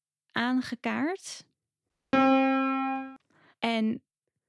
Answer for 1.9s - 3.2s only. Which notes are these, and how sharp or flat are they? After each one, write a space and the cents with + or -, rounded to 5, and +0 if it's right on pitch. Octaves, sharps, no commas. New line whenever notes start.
C4 +30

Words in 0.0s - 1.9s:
aangekaart.